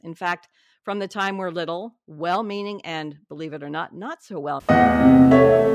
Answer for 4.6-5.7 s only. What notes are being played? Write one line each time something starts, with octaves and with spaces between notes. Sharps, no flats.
E2 D#5 F#5
C3
A3 C#5 E5